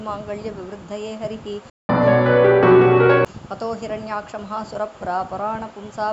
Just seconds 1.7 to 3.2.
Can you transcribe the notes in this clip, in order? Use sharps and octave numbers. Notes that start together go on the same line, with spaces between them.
B1 B2 F#3 B3 D5
C#5
B4
G4
B1 B2 F#3 B3 F#4
F#4
A#4
C#5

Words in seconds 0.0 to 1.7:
माङ्गल्यविवृद्धये हरिः।